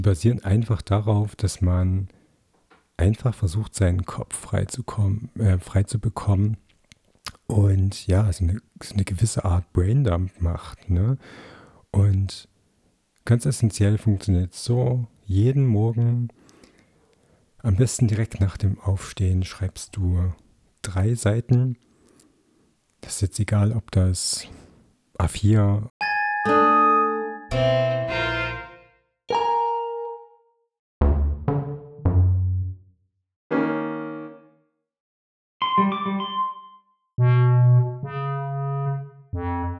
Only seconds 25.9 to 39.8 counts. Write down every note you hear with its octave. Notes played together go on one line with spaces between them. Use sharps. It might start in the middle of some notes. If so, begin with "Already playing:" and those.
G#5 G#6 A6
A3 D4 D#6
B2 E3 C4
A#1 D3 F4 A#4 C5
A#4 G#5 A#5
D2
D3
F#2
D#3 A#3 C#4
C6
G3
D6
G3
C6
B2
C#3
F2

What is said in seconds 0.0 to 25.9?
die basieren einfach darauf, dass man einfach versucht, seinen Kopf frei zu, kommen, äh, frei zu bekommen und ja, so eine, so eine gewisse Art Braindump macht. Ne? Und ganz essentiell funktioniert so, jeden Morgen, am besten direkt nach dem Aufstehen, schreibst du drei Seiten. Das ist jetzt egal, ob das A4,